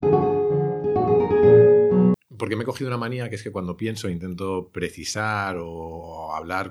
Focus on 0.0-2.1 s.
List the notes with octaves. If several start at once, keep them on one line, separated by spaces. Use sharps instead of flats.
D3 F3 G#4
F#4
G#4
D3 F3
G#4
A#2 F3 F#4
G#4
A#4
G#4
A#2 F3 G#4
B2 F#3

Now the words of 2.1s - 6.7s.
Porque me he cogido una manía que es que cuando pienso intento precisar o hablar